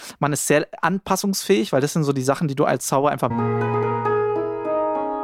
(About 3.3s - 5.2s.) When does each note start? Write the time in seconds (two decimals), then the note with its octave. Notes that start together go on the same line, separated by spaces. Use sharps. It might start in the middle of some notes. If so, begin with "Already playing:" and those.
Already playing: A#2 A#4
3.38 G#4
3.61 B4
3.74 G#4
3.82 A#4
4.05 G#4
4.36 E4
4.65 D#4
4.95 C#4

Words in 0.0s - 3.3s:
man ist sehr anpassungsfähig, weil das sind so die Sachen, die du als Zauber einfach